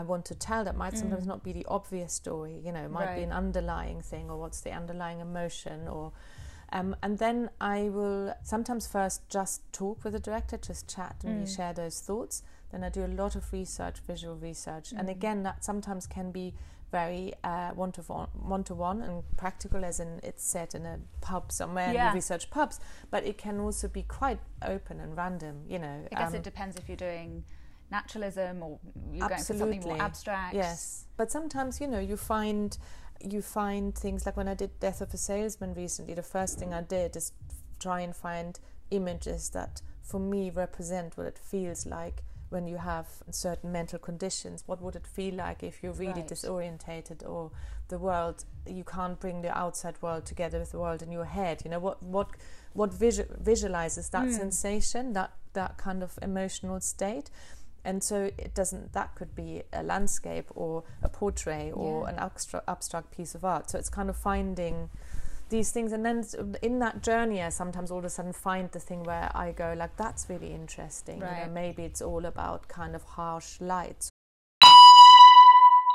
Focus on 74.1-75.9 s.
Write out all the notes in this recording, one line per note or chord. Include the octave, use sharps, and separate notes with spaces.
B5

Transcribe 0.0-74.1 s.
want to tell that might mm. sometimes not be the obvious story, you know, it might be an underlying thing or what's the underlying emotion or um, and then I will sometimes first just talk with the director, just chat and we mm. share those thoughts. Then I do a lot of research, visual research, and mm. again that sometimes can be very uh, one to one, one to one, and practical, as in it's set in a pub somewhere, and Yeah. we research pubs. But it can also be quite open and random, you know. I guess um, it depends if you're doing naturalism or you're going for something more abstract. Yes, but sometimes you know you find you find things like when I did Death of a Salesman recently. The first thing I did is try and find images that for me represent what it feels like when you have certain mental conditions. What would it feel like if you're really Right. disorientated or the world you can't bring the outside world together with the world in your head? You know what what what visu- visualizes that hmm. sensation that that kind of emotional state and so it doesn't that could be a landscape or a portrait or Yeah. an abstract, abstract piece of art so it's kind of finding these things and then in that journey i sometimes all of a sudden find the thing where i go like that's really interesting you know maybe it's all about kind of harsh lights